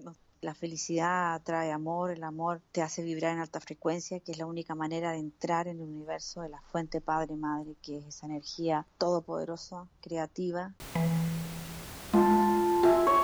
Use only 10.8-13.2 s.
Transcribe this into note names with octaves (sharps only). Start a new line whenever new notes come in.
E3
G#3 F4 A5
F4 E5 G#5
C#5